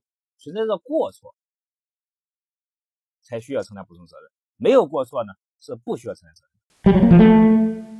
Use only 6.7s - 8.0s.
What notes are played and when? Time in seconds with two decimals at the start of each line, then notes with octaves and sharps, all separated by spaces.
6.86 G3
6.94 F#3
7.03 A#3
7.11 F3
7.19 A3